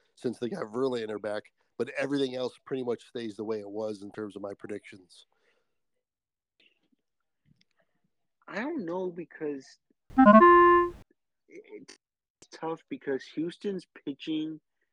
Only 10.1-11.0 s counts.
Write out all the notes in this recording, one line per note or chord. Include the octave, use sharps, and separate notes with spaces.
C4
G#3
A3
F4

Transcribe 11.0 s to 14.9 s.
it's tough because Houston's pitching